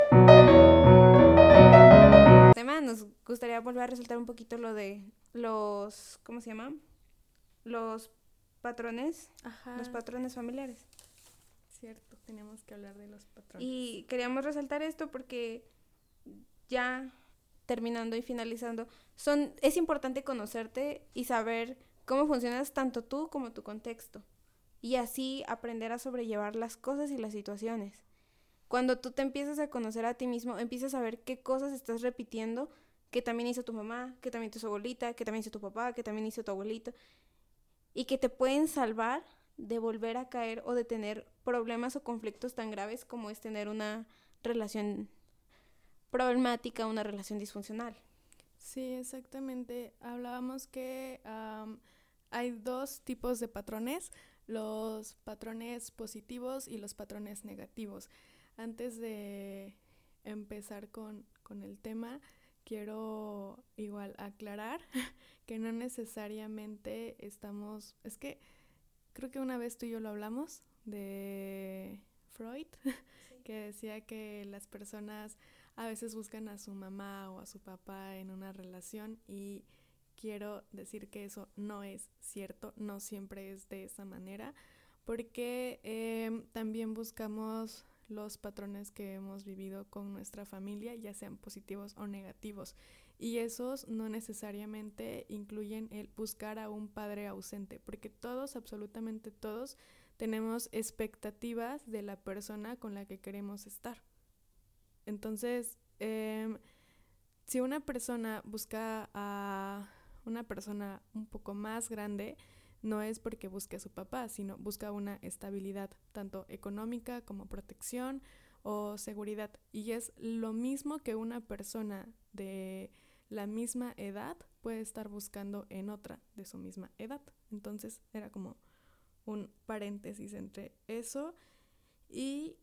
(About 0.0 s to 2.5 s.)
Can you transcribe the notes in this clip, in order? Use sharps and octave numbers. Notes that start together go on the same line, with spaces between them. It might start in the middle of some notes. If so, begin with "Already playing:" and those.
Already playing: D5
B2 F#3
D#5
D5
E2 C#5
B2 F#3
C#5
E2 D5
D#5
D5
B2 F#3 D#5
E5
C#2 D#5
D5
D#5
B2 F#3